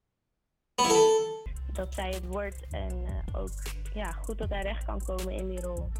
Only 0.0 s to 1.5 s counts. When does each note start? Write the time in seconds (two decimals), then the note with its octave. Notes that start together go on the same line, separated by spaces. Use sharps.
0.79 B3
0.84 E4
0.90 A4